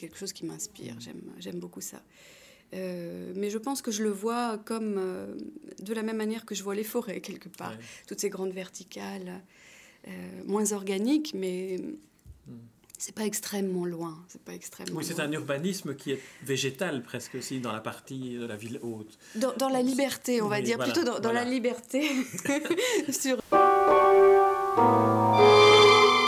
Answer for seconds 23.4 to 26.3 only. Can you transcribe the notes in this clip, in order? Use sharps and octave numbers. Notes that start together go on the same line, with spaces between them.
F#4 G4 D5
G4 D5 A5 C#6
A2 A#3 B3
B3 G#4 C6 D6
A4